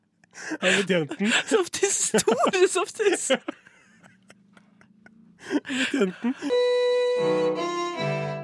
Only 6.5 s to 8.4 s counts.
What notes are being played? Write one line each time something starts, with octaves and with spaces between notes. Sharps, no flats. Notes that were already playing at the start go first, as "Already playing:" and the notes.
Already playing: B4
D#3 F#3 A3
F4
D3 G3 B3 E4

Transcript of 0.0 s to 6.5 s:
Av betjenten. Softis, store softis! Betjenten,